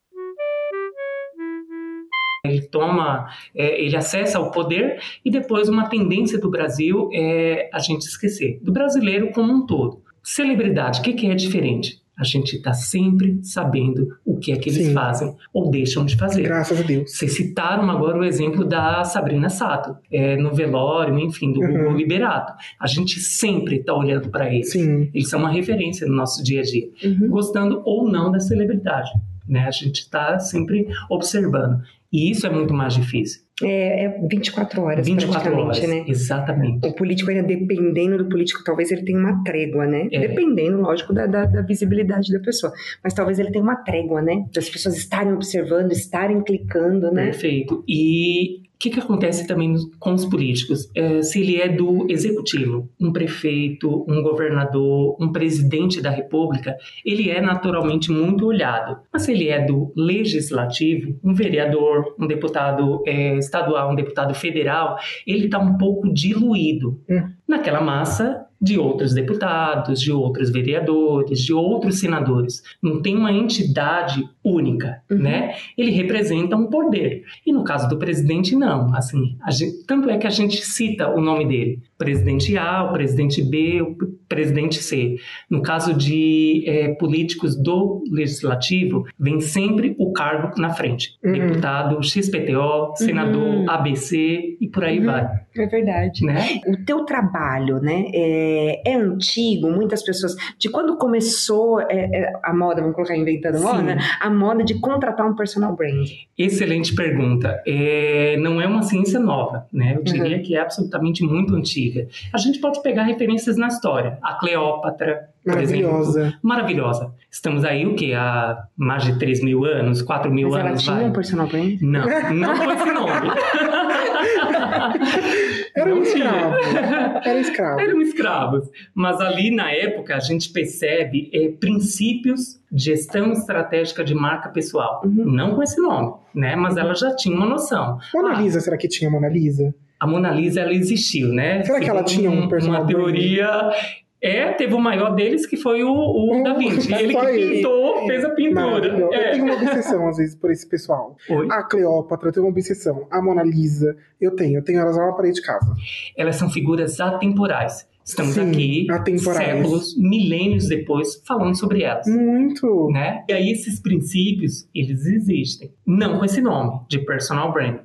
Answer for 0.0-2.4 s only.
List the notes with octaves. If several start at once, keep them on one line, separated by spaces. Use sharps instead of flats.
F#4
D5
G4
C#5
E4
E4
C6